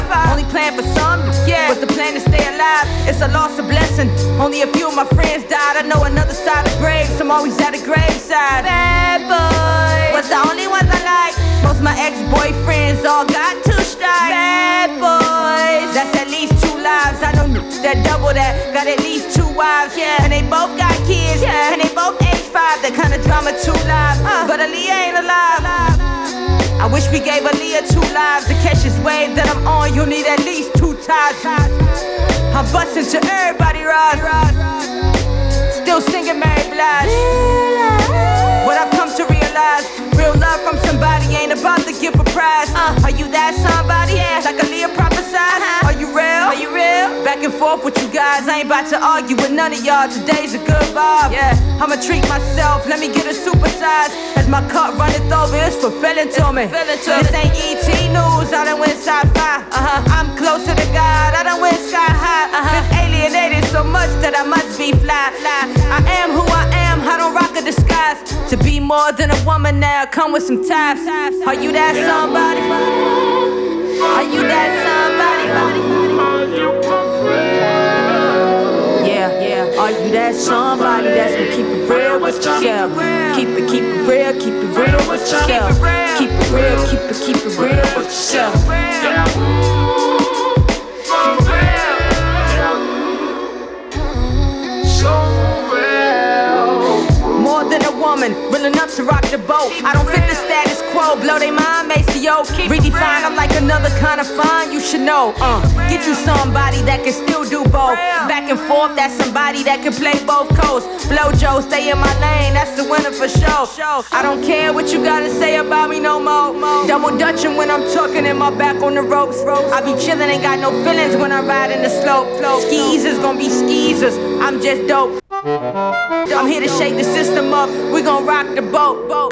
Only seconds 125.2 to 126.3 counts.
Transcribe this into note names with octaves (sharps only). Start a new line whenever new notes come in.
G4
D3
B2
G3
F5
E4